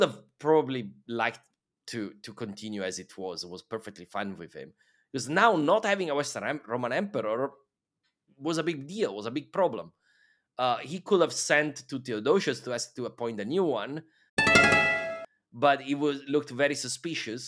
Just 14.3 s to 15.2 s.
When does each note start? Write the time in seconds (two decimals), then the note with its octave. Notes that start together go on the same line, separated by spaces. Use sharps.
14.38 A5
14.47 E5
14.55 F5
14.63 G#5
14.72 E5